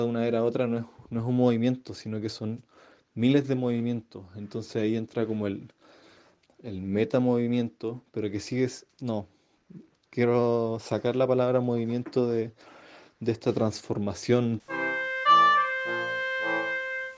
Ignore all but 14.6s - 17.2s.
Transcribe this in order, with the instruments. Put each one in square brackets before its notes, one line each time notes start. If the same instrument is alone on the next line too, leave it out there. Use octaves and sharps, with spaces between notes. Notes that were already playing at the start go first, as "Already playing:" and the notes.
[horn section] C3 E3 C5
A2 E3 D5
C5
A#2 F3
A2 E3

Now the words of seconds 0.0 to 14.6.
una era a otra no es, no es un movimiento, sino que son miles de movimientos. Entonces ahí entra como el, el metamovimiento, pero que sigues, no, quiero sacar la palabra movimiento de, de esta transformación,